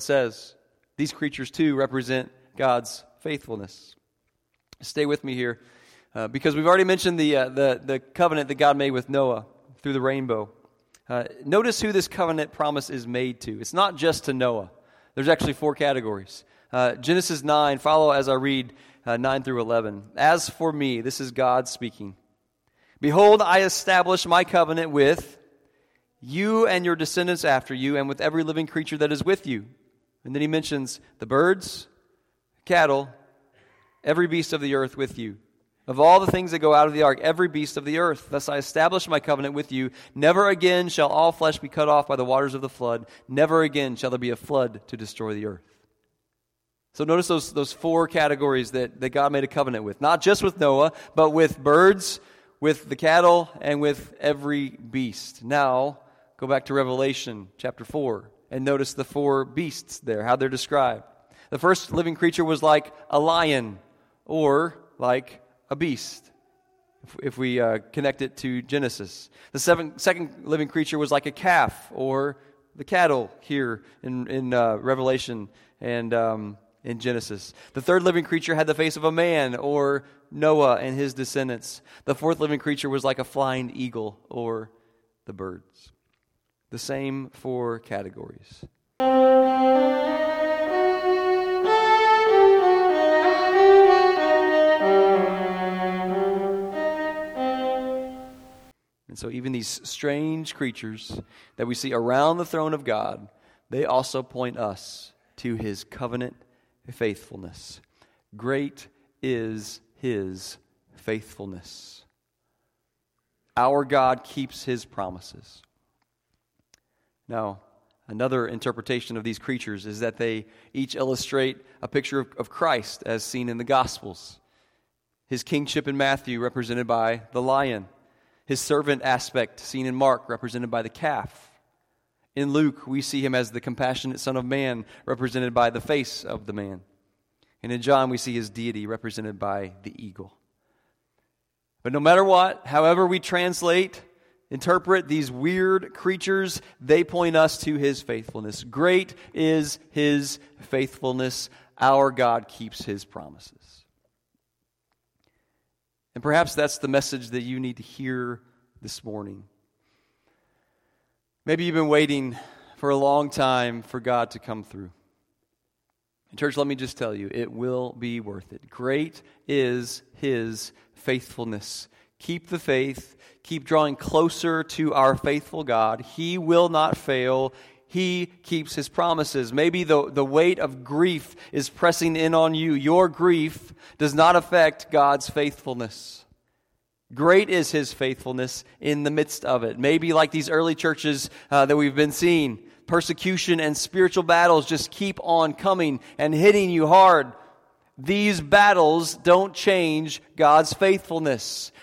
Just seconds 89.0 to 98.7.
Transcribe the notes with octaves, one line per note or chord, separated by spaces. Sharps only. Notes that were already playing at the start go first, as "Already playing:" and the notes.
Already playing: C4
C4
D4
D#4
F#4
A4
G4
F#4
D#4
F#4
G4
F#4
D#4
D#4
G3
F#3
G3
D#4
C4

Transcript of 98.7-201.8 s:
And so, even these strange creatures that we see around the throne of God, they also point us to his covenant faithfulness. Great is his faithfulness. Our God keeps his promises. Now, another interpretation of these creatures is that they each illustrate a picture of, of Christ as seen in the Gospels. His kingship in Matthew, represented by the lion. His servant aspect, seen in Mark, represented by the calf. In Luke, we see him as the compassionate Son of Man, represented by the face of the man. And in John, we see his deity, represented by the eagle. But no matter what, however we translate, interpret these weird creatures, they point us to his faithfulness. Great is his faithfulness. Our God keeps his promises. And perhaps that's the message that you need to hear this morning. Maybe you've been waiting for a long time for God to come through. And church, let me just tell you, it will be worth it. Great is His faithfulness. Keep the faith. Keep drawing closer to our faithful God. He will not fail. He keeps his promises. Maybe the, the weight of grief is pressing in on you. Your grief does not affect God's faithfulness. Great is his faithfulness in the midst of it. Maybe like these early churches uh, that we've been seeing, persecution and spiritual battles just keep on coming and hitting you hard. These battles don't change God's faithfulness.